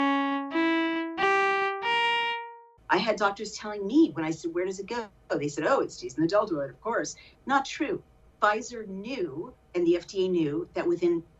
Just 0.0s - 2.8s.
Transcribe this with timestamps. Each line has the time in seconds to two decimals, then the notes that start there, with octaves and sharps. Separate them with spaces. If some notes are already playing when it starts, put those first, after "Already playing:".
Already playing: C#4
0.52 E4
1.18 G4
1.83 A#4